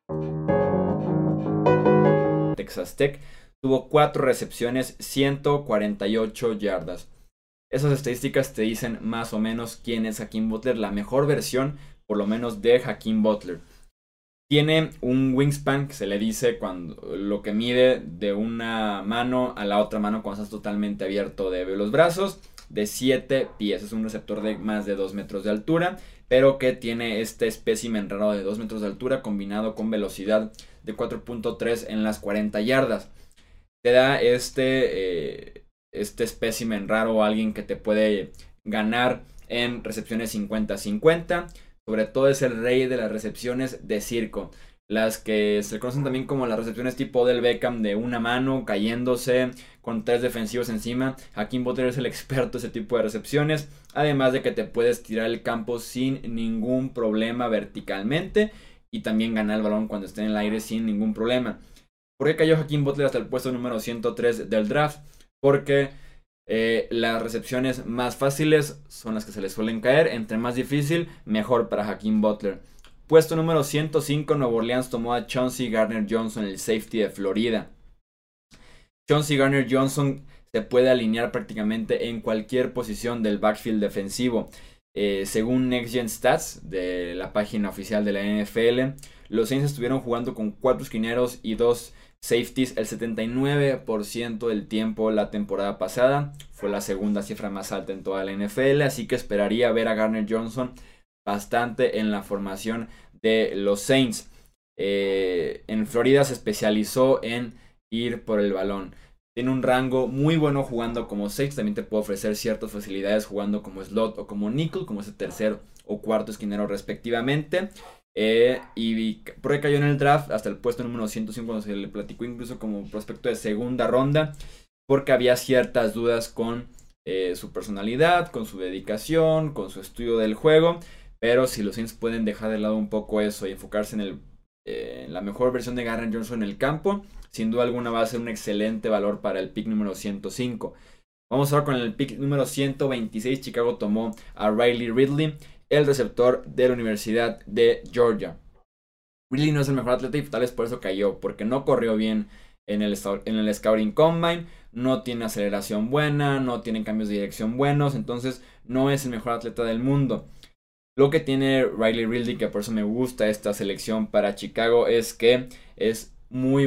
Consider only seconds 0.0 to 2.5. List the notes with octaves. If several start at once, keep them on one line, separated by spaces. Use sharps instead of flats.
D#2
D#3
F#1 G#4 C#5
C#3
F#2
G#1
F#2 D#3
G#1
G#2 D#3
G#1 F#4 B4
G#2 D#3 F#4 B4
D#2 G#4 C#5
D#3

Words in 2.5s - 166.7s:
Texas Tech, Tuvo 4 recepciones, 148 yardas. Esas estadísticas te dicen más o menos quién es Hakim Butler, la mejor versión, por lo menos, de Hakim Butler. Tiene un wingspan que se le dice cuando lo que mide de una mano a la otra mano cuando estás totalmente abierto de los brazos de 7 pies. Es un receptor de más de 2 metros de altura, pero que tiene este espécimen raro de 2 metros de altura combinado con velocidad de 4.3 en las 40 yardas te da este, eh, este espécimen raro o alguien que te puede ganar en recepciones 50-50. Sobre todo es el rey de las recepciones de circo. Las que se conocen también como las recepciones tipo del Beckham de una mano cayéndose con tres defensivos encima. Hakim Butler es el experto en ese tipo de recepciones. Además de que te puedes tirar el campo sin ningún problema verticalmente. Y también ganar el balón cuando esté en el aire sin ningún problema. ¿Por qué cayó Hakim Butler hasta el puesto número 103 del draft? Porque eh, las recepciones más fáciles son las que se le suelen caer. Entre más difícil, mejor para Hakim Butler. Puesto número 105, Nuevo Orleans tomó a Chauncey Garner Johnson, el safety de Florida. Chauncey Garner Johnson se puede alinear prácticamente en cualquier posición del backfield defensivo. Eh, según Next Gen Stats de la página oficial de la NFL, los Saints estuvieron jugando con cuatro esquineros y dos safeties el 79% del tiempo la temporada pasada. Fue la segunda cifra más alta en toda la NFL, así que esperaría ver a Garner Johnson bastante en la formación de los Saints. Eh, en Florida se especializó en ir por el balón. Tiene un rango muy bueno jugando como safety. También te puede ofrecer ciertas facilidades jugando como slot o como nickel, como ese tercer o cuarto esquinero respectivamente. Eh, y ahí cayó en el draft hasta el puesto número 105 cuando se le platicó incluso como prospecto de segunda ronda. Porque había ciertas dudas con eh, su personalidad, con su dedicación, con su estudio del juego. Pero si los Saints pueden dejar de lado un poco eso y enfocarse en, el, eh, en la mejor versión de Garren Johnson en el campo, sin duda alguna va a ser un excelente valor para el pick número 105. Vamos ahora con el pick número 126. Chicago tomó a Riley Ridley el receptor de la Universidad de Georgia. Really no es el mejor atleta y tal vez por eso cayó, porque no corrió bien en el, en el Scouting Combine, no tiene aceleración buena, no tiene cambios de dirección buenos, entonces no es el mejor atleta del mundo. Lo que tiene Riley Ridley, que por eso me gusta esta selección para Chicago, es que es muy